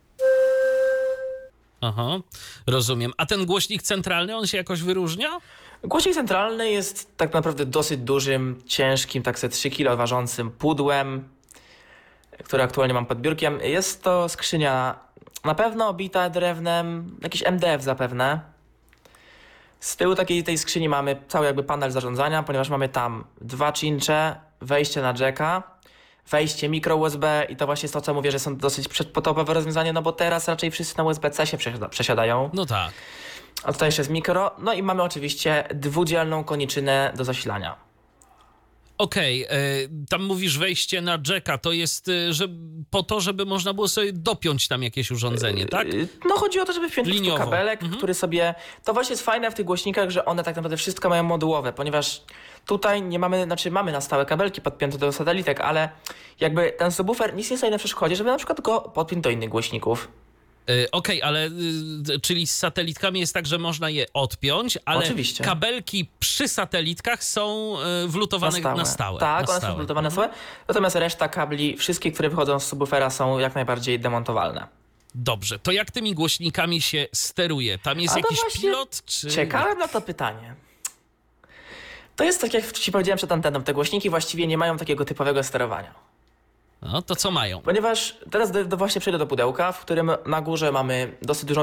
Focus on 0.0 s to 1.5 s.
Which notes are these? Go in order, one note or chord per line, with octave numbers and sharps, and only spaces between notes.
C5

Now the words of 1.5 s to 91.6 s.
Aha, rozumiem. A ten głośnik centralny, on się jakoś wyróżnia? Głośnik centralny jest tak naprawdę dosyć dużym, ciężkim, tak ze 3 kg ważącym pudłem, które aktualnie mam pod biurkiem. Jest to skrzynia na pewno obita drewnem, jakiś MDF zapewne. Z tyłu takiej tej skrzyni mamy cały jakby panel zarządzania, ponieważ mamy tam dwa cincze, wejście na jacka, wejście mikro USB i to właśnie jest to, co mówię, że są dosyć przedpotopowe rozwiązanie, no bo teraz raczej wszyscy na USB-C się przesiada- przesiadają. No tak. A tutaj jeszcze jest mikro. No i mamy oczywiście dwudzielną koniczynę do zasilania. Okej, e, tam mówisz wejście na jacka, to jest e, że, po to, żeby można było sobie dopiąć tam jakieś urządzenie, tak? Yy, No chodzi o to, żeby wpiąć Liniowo. kabelek, Mhm. który sobie... To właśnie jest fajne w tych głośnikach, że one tak naprawdę wszystko mają modułowe, ponieważ tutaj nie mamy, znaczy mamy na stałe kabelki podpięte do satelitek, ale jakby ten subwoofer nic nie stoi na przeszkodzie, żeby na przykład go podpiąć do innych głośników. E, Okej, ale y, czyli z satelitkami jest tak, że można je odpiąć, ale Oczywiście. kabelki przy satelitkach są y, wlutowane na stałe. Tak, na one są stałe. zbudowane na stałe. Natomiast reszta kabli, wszystkie, które wychodzą z subwoofera są jak najbardziej demontowalne. Dobrze, to jak tymi głośnikami się steruje? Tam jest jakiś pilot, czy... Czekałem na to pytanie. To jest tak, jak ci powiedziałem przed anteną, te głośniki właściwie nie mają takiego typowego sterowania. No to co mają? Ponieważ teraz do, do właśnie przejdę do pudełka, w którym na górze mamy dosyć dużą